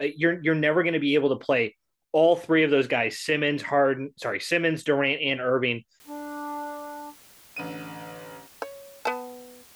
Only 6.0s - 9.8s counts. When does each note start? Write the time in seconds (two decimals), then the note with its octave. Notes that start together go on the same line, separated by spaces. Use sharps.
6.08 D4
7.56 A1 D3 D#7
8.62 C#5
9.05 B3 A5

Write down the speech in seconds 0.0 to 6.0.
uh, You're you're never going to be able to play all three of those guys, Simmons, Harden, sorry, Simmons, Durant, and Irving